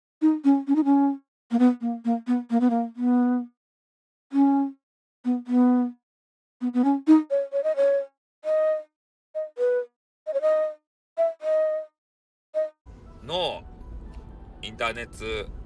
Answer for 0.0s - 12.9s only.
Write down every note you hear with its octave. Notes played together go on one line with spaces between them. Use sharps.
D#4
C#4
C#4
D#4
C#4
A#3
B3
A#3
A#3
B3
A#3
B3
A#3
B3
C#4
B3
B3
B3
B3
C#4
D#4
C#5
C#5
D#5
C#5
D#5
D#5
B4
D#5
C#5
D#5
E5
D#5
D#5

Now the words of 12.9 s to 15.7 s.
のインターネット